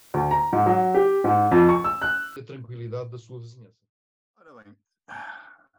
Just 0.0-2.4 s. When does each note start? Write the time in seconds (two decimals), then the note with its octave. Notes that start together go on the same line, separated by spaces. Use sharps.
0.14 D2
0.31 A#5
0.53 G#2
0.66 F#3
0.94 G4
1.24 G#2
1.51 F2
1.69 C#6
1.84 E6
2.02 F#6